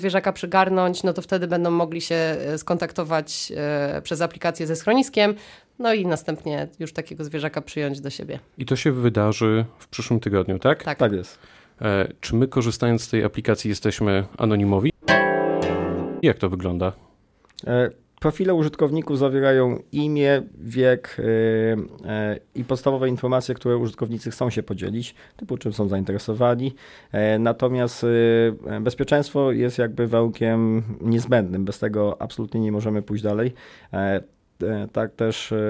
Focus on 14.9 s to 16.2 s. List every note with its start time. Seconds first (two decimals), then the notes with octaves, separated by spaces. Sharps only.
15.08 D3 E3 G3 E4 C5 C#5
15.62 F2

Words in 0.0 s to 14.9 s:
zwierzaka przygarnąć, no to wtedy będą mogli się e, skontaktować przez aplikację ze schroniskiem, no i następnie już takiego zwierzaka przyjąć do siebie. I to się wydarzy w przyszłym tygodniu, tak? Tak, tak jest. Czy my korzystając z tej aplikacji jesteśmy anonimowi?